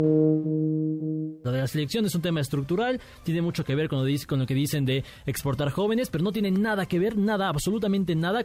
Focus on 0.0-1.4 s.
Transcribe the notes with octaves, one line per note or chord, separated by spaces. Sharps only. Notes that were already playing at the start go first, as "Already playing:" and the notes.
Already playing: D#3
D#3
D#3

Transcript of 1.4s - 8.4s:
Lo de la selección es un tema estructural, tiene mucho que ver con lo, con lo que dicen de exportar jóvenes, pero no tiene nada que ver, nada, absolutamente nada